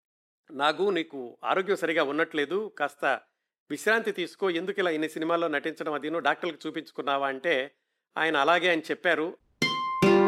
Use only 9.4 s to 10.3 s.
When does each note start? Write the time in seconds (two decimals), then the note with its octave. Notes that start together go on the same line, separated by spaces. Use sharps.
9.62 C6
10.02 G3 F4